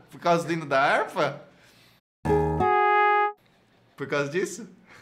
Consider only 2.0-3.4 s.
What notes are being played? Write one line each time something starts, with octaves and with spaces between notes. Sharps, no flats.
D#2 G#4
F#4 G#4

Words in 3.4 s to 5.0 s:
Por causa disso?